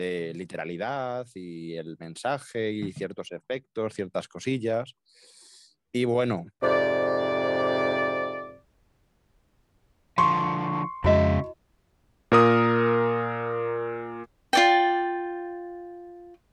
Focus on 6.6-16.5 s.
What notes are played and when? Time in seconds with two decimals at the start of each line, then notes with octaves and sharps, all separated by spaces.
6.62 F2 G#2 C3 D5
10.18 D3 F3 C6 C#6
11.04 F2 C#3 G#3 E4 F#4 D#5 E5
12.32 A#2 A#4 D#6
14.53 F4 D5 G5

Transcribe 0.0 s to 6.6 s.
de literalidad y el mensaje y ciertos efectos, ciertas cosillas. Y bueno,